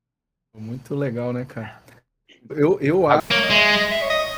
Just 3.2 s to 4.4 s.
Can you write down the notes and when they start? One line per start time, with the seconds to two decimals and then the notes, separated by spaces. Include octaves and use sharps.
3.31 A#3 C#5
3.44 D#5
3.51 G#3 E5
3.71 D#5
3.90 E5
4.02 C#5
4.10 D#5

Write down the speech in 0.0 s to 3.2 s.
Muito legal, né, cara? Eu, eu acho...